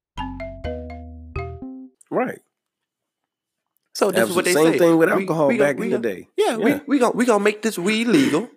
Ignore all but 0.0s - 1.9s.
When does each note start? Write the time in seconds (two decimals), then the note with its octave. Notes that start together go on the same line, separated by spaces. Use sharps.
0.18 F#1 C4 A5 B5
0.40 E5
0.64 D#2 B3 B4 D#5 F5
0.90 F5
1.36 E2 B2 G4 F5
1.62 C4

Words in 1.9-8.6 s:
Right. So this is what they say. Same say. thing with alcohol we gon- back we in the day. Yeah, Yeah. we we gonna we gonna make this weed legal.